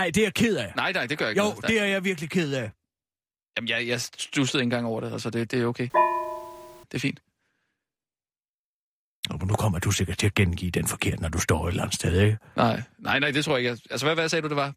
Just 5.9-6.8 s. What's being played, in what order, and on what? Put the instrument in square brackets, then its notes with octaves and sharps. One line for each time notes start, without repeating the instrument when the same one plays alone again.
[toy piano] F4 F#4 D#5 E5 A5 B5